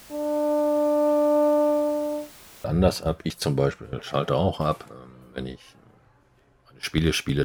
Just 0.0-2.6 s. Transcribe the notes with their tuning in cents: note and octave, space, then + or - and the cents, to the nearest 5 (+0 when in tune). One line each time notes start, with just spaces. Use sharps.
D4 +20